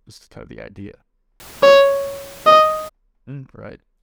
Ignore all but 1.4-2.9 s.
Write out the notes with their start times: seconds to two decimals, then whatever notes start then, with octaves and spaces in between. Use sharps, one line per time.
1.63 C#5
2.46 D#5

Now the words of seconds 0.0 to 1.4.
This is kind of the idea,